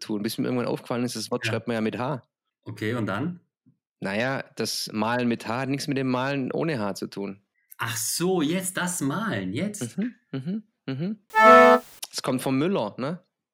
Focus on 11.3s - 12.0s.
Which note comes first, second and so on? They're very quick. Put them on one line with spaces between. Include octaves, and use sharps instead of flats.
A4 A3 B3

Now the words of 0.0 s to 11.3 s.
tun? Bis mir irgendwann aufgefallen ist, das Wort ja. schreibt man ja mit H. Okay, und dann? Naja, das Malen mit H hat nichts mit dem Malen ohne H zu tun. Ach so, jetzt das Malen, jetzt? Mhm, mhm, mhm.